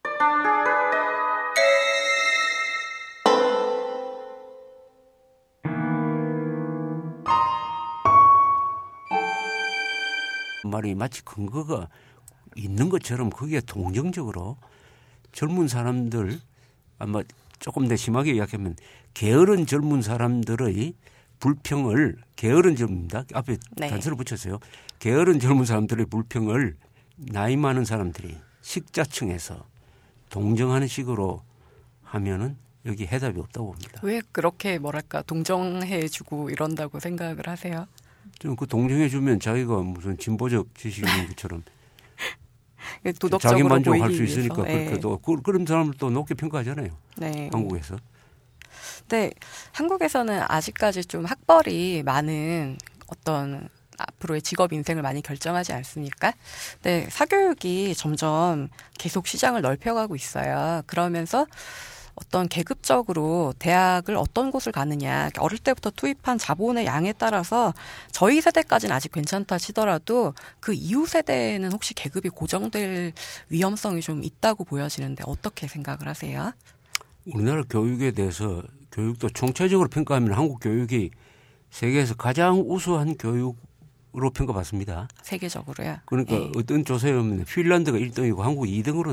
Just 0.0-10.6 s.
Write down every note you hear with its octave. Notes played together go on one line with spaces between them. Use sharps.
D5
D4
G#4
B4
D#5
C#5 E5 E6 A#6 C7 C#7
C4 A4 B4
D#3 E3 A#3 B3 E4
A#5 C6 D#6
C#6
A4 G5 A5 G6 D7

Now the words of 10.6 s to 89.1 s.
말이 마치 근거가 있는 것처럼 그게 동정적으로 젊은 사람들 아마 조금 더 심하게 이야기하면 게으른 젊은 사람들의 불평을 게으른 젊습니다. 앞에 네. 단서를 붙였어요. 게으른 젊은 사람들의 불평을 나이 많은 사람들이 식자층에서 동정하는 식으로 하면은 여기 해답이 없다고 봅니다. 왜 그렇게 뭐랄까 동정해주고 이런다고 생각을 하세요? 좀그 동정해 주면 자기가 무슨 진보적 지식인 것처럼 자기 도덕적으로 만족할 수 있으니까 위해서. 그렇게 또 그- 그런 사람을 또 높게 평가하잖아요. 네. 한국에서. 근데 한국에서는 아직까지 좀 학벌이 많은 어떤 앞으로의 직업 인생을 많이 결정하지 않습니까? 근데 사교육이 점점 계속 시장을 넓혀가고 있어요. 그러면서 어떤 계급적으로 대학을 어떤 곳을 가느냐 어릴 때부터 투입한 자본의 양에 따라서 저희 세대까지는 아직 괜찮다 치더라도 그 이후 세대에는 혹시 계급이 고정될 위험성이 좀 있다고 보여지는데 어떻게 생각을 하세요? 우리나라 교육에 대해서 교육도 총체적으로 평가하면 한국 교육이 세계에서 가장 우수한 교육으로 평가받습니다. 세계적으로요. 그러니까 예. 어떤 조사에 보면 핀란드가 1등이고 한국이 2등으로